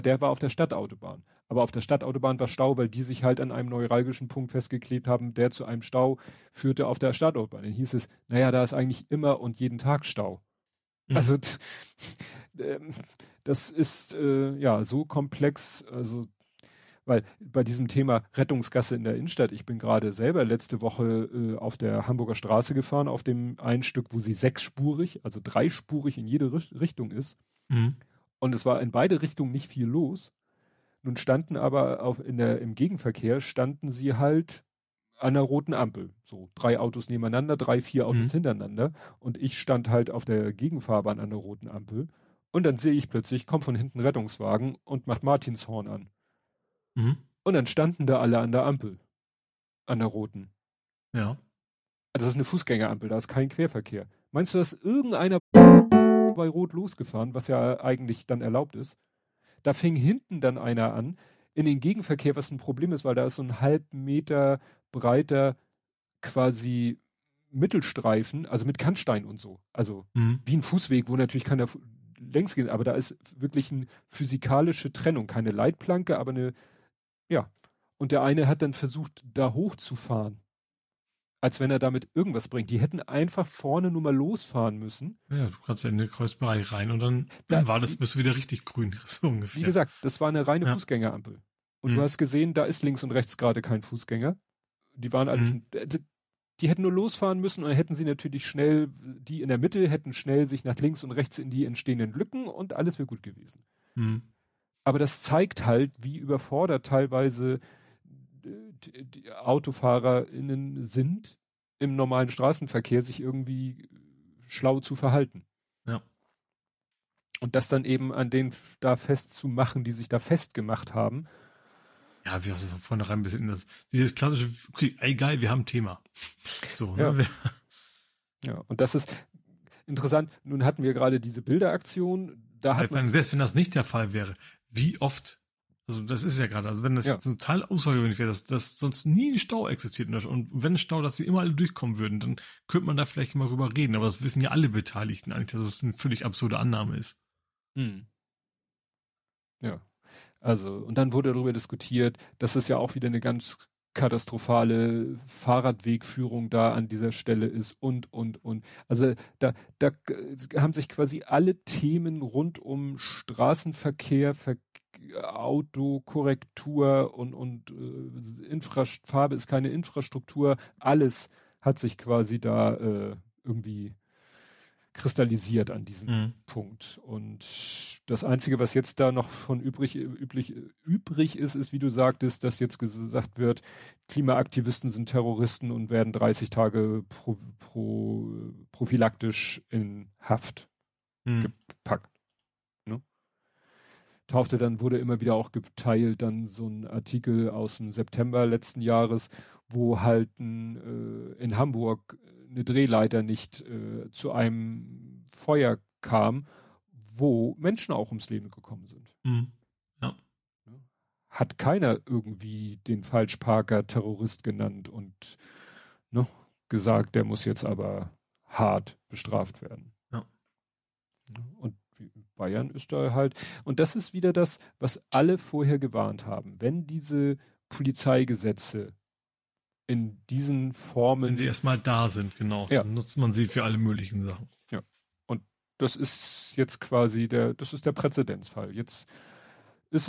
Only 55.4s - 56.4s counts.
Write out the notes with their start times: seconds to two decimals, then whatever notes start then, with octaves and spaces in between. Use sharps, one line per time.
55.54 F3 A#3 C4 C#4 A4 B4
55.92 A3 F#4